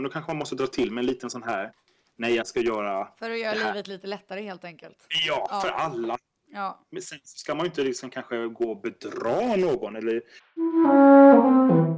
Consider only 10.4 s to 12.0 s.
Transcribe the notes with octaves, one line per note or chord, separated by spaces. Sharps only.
E4
E4
C#4
A#3
C4
E3